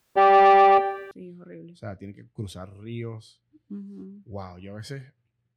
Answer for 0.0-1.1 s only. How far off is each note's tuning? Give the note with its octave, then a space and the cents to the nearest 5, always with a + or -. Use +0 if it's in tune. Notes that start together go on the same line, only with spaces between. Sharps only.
G4 +0 D5 -10